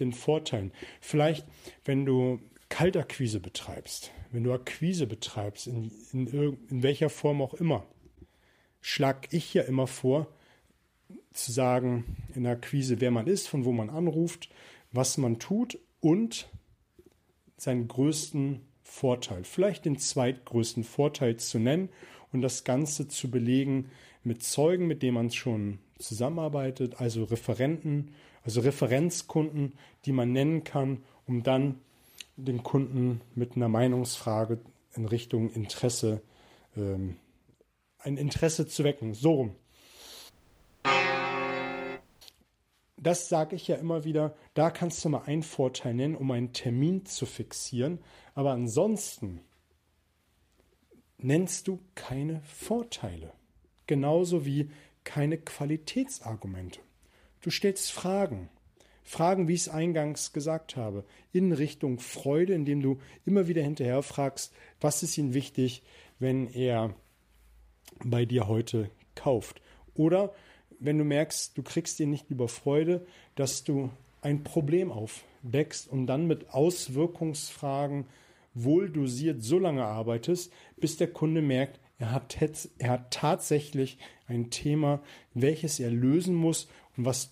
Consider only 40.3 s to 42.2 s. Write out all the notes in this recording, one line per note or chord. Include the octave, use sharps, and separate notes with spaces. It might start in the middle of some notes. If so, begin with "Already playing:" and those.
C3 F3 F#3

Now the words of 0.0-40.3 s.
den Vorteilen. Vielleicht, wenn du Kaltakquise betreibst, wenn du Akquise betreibst, in, in, in welcher Form auch immer, schlag ich ja immer vor, zu sagen in der Akquise, wer man ist, von wo man anruft, was man tut und seinen größten Vorteil, vielleicht den zweitgrößten Vorteil zu nennen und das Ganze zu belegen mit Zeugen, mit denen man schon zusammenarbeitet, also Referenten, also Referenzkunden, die man nennen kann, um dann den Kunden mit einer Meinungsfrage in Richtung Interesse, ähm, ein Interesse zu wecken. So rum.